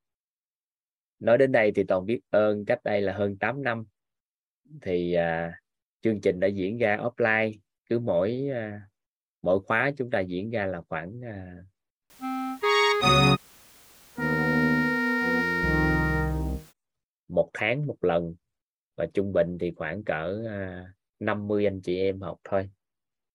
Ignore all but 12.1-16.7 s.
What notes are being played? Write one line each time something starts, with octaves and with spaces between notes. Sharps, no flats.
C4
G#4 A#5 C#6
C#2 C#3 F#3 B3 D#6
D#2 B3 A#4
F2
C2 D#3